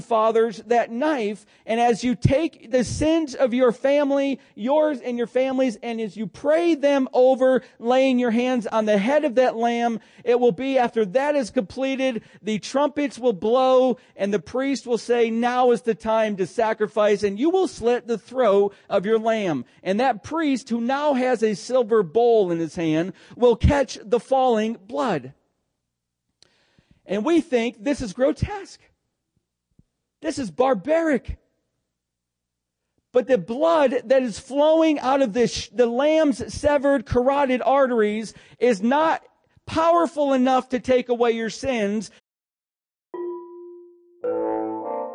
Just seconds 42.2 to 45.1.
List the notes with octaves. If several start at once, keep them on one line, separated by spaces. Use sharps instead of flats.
F4
A2 B4
A#3 C4 D4